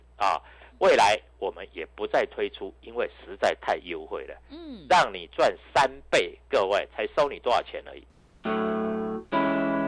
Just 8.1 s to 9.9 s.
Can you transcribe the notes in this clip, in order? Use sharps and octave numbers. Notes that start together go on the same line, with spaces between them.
A2 F#3 A3
E3 G#3 C#4 E4